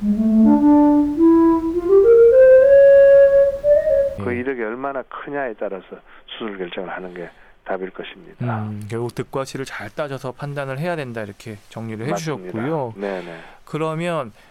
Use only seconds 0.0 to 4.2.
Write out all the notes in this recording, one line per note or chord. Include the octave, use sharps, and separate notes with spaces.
G#3
A3
A3
D4
D4
E4
F4
G4
A#4
A#4
C5
C5
C#5
D5
D#5
C#5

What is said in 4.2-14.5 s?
그 이득이 얼마나 크냐에 따라서 수술 결정을 하는 게 답일 것입니다. 음, 결국 득과 실을 잘 따져서 판단을 해야 된다 이렇게 정리를 해주셨고요. 네네. 그러면